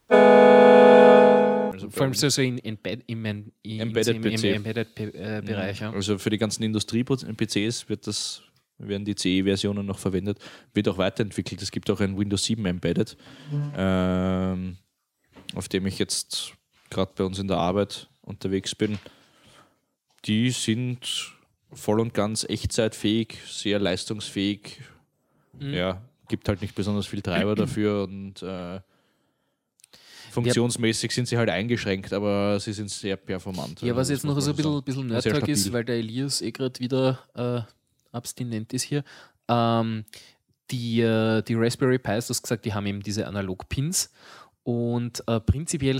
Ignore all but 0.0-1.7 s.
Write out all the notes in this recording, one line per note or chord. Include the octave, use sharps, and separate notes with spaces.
D#3 G#3 A3 B3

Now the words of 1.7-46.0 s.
also vor allem so, so in Embed, im, im, im, Embedded Embedded-Bereich. Ja. Also für die ganzen Industrie-PCs wird das, werden die CE-Versionen noch verwendet, wird auch weiterentwickelt. Es gibt auch ein Windows 7 Embedded, ähm, auf dem ich jetzt gerade bei uns in der Arbeit unterwegs bin. Die sind voll und ganz echtzeitfähig, sehr leistungsfähig. Ja, gibt halt nicht besonders viel Treiber dafür und äh, funktionsmäßig sind sie halt eingeschränkt, aber sie sind sehr performant. Ja, Also was das jetzt noch so ein bisschen, bisschen Nerd-Talk ist, weil der Elias eh gerade wieder äh, abstinent ist hier. Ähm, die, äh, die Raspberry Pis, du hast gesagt, die haben eben diese Analog-Pins. Und äh, prinzipiell